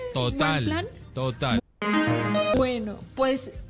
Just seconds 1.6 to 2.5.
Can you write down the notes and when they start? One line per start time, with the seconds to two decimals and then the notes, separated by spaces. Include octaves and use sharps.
1.82 G#3
1.93 D#4
2.07 A#2
2.19 G#3
2.34 D#5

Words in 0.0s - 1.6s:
Total, buen plan? total.